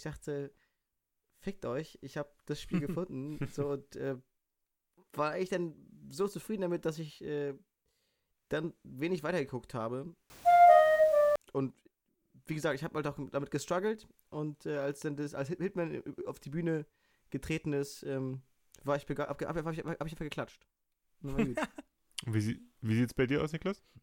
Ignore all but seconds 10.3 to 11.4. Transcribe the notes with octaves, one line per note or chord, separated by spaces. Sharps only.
F5
D#5
D5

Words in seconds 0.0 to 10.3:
dachte, fickt euch, ich habe das Spiel gefunden. so und äh, war ich dann so zufrieden damit, dass ich äh, dann wenig weitergeguckt habe.